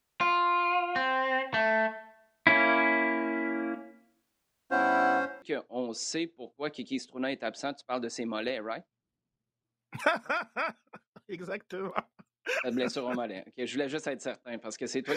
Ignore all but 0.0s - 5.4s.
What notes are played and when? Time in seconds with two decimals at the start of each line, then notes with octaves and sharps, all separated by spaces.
0.21 F4
0.96 C4
1.54 A3
2.47 A#3 C#4 E4
4.71 G2 B3 C#4 E4 C5 F#5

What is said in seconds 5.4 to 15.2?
qu'on sait pourquoi Kiki Struna est absent, tu parles de ses mollets, right? Exactement. La blessure au mollet. je voulais juste être certain parce que c'est toi